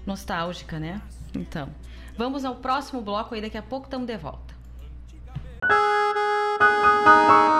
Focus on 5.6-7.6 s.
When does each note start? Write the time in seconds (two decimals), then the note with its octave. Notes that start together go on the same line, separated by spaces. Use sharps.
5.62 F#6
5.70 G#4 E6 G#6
6.15 G#4
6.60 G#4 D#6 F#6
6.83 D#6 F#6
7.06 D#4 D#6 F#6
7.28 C#6 E6